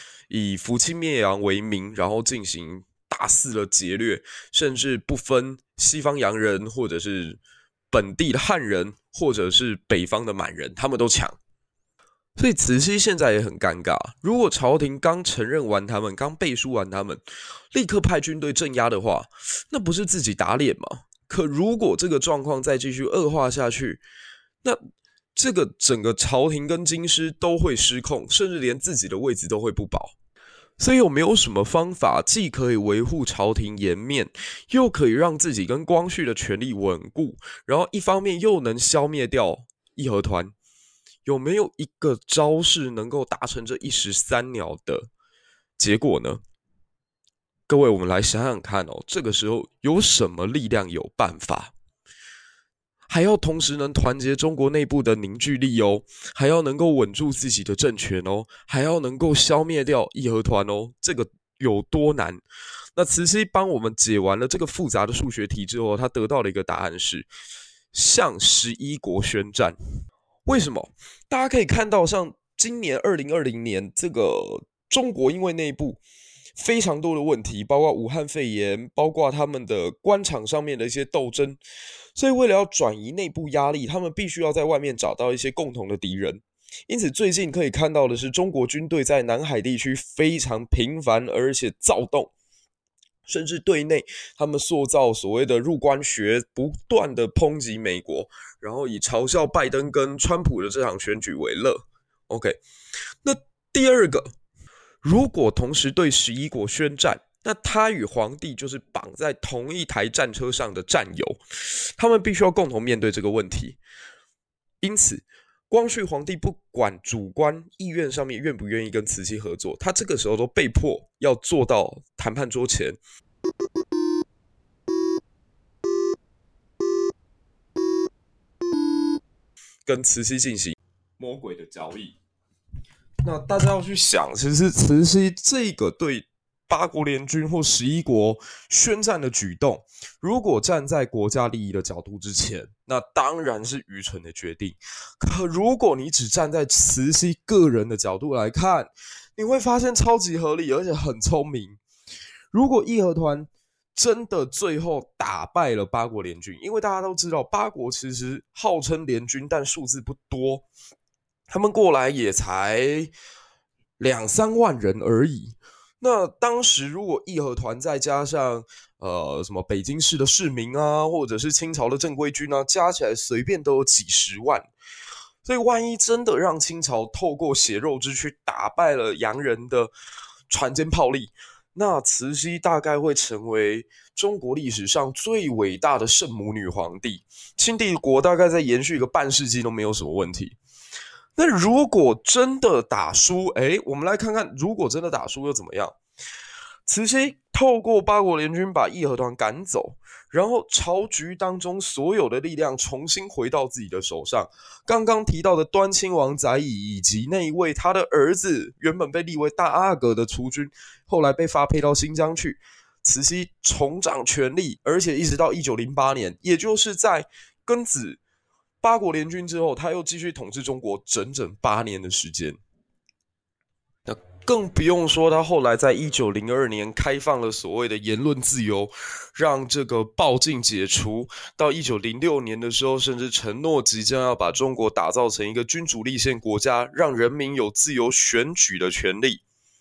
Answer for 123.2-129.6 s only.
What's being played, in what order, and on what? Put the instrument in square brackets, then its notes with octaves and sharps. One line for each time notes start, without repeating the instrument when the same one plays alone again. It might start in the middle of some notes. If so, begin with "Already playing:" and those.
[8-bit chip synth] E4 F#4
F4 G4
E4 F#4
D#4 F4
E4 F#4
F4 G4
F4 G4
E4 F#4
F4
D4 E4